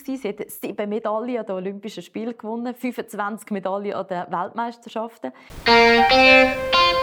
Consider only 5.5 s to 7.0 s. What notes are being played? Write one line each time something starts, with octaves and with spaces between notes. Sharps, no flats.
A#3 A#5
G5
C4
D5
D5
C5
F4